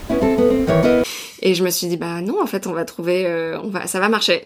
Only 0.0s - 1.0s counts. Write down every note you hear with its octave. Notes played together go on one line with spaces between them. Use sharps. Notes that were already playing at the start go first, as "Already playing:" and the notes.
B3 C#4 E4
C4 A4
B3
C4
D#3 E3 C#5
B3 E4 A#4 D#5